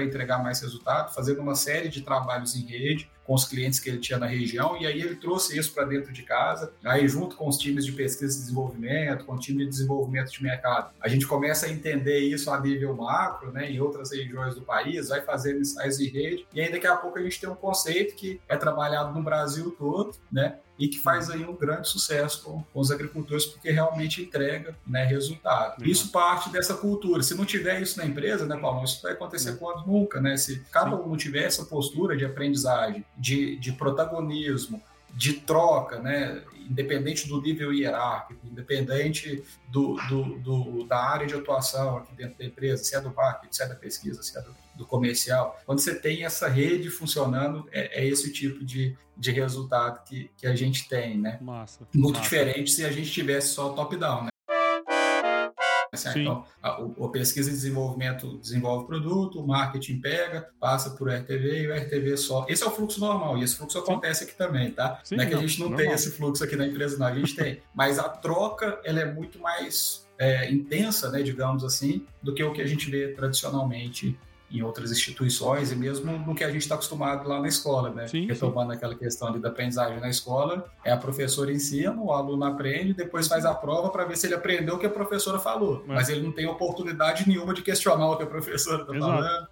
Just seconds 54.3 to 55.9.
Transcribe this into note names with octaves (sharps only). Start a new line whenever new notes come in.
E4 D5
D4 E4 B4 C#5 D#5 G5
A#3 F4 G#4 D#5 F5
C5 C#5 F5 F#5 B5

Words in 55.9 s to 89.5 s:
Assim, então, a, a, pesquisa e desenvolvimento desenvolve o produto, o marketing pega, passa por RTV e o RTV só. Esse é o fluxo normal e esse fluxo Sim. acontece aqui também, tá? Sim, não é que não, a gente não normal. tem esse fluxo aqui na empresa, não, a gente tem. Mas a troca, ela é muito mais é, intensa, né, digamos assim, do que o que a gente vê tradicionalmente em outras instituições e mesmo no que a gente está acostumado lá na escola, né? Sim, Retomando sim. aquela questão ali da aprendizagem na escola, é a professora ensina, o aluno aprende, depois faz a prova para ver se ele aprendeu o que a professora falou. Mas, mas ele não tem oportunidade nenhuma de questionar o que a professora está falando,